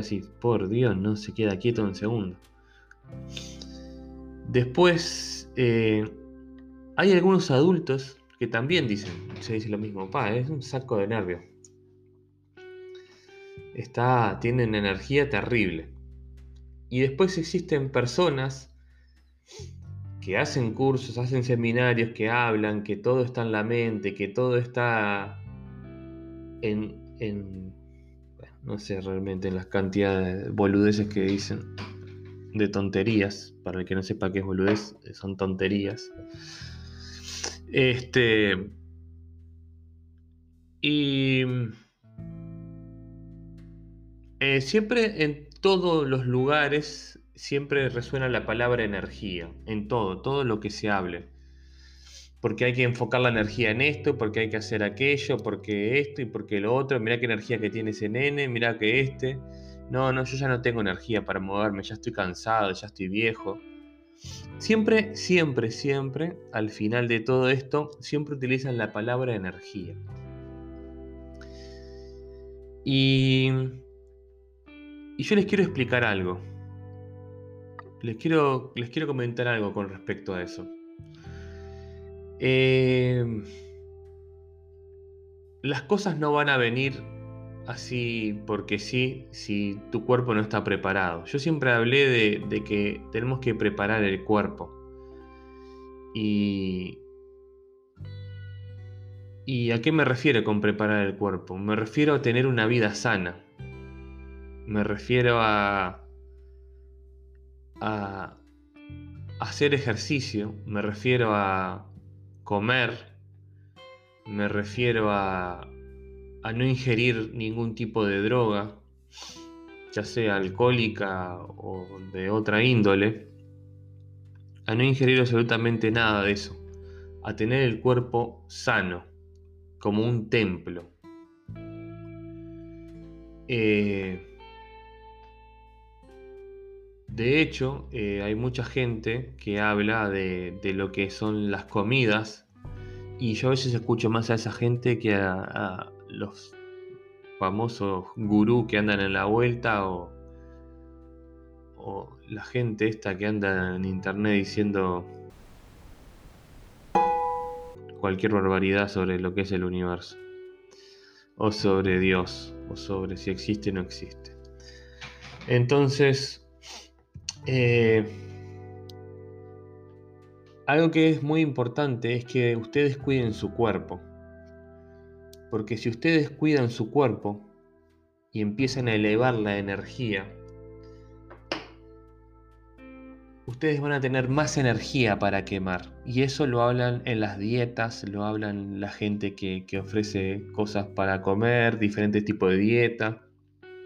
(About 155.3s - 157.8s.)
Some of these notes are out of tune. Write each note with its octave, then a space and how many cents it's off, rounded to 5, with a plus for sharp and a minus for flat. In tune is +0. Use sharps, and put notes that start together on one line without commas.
B4 +0 G#5 +0